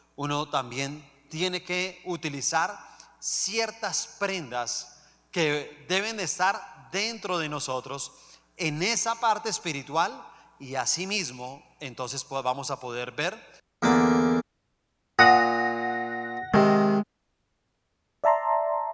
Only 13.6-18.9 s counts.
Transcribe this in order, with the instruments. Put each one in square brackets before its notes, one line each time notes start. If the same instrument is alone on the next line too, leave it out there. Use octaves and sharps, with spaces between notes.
[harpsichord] E2 D3 A#3 D5 D6
[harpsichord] A#2 A#5 D#6 [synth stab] F#5 A#6
[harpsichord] C3 D#3 [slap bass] G#3
[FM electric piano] D5 E5 A5 A#5 C6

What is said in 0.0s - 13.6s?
uno también tiene que utilizar ciertas prendas que deben de estar dentro de nosotros en esa parte espiritual y asimismo entonces pues vamos a poder ver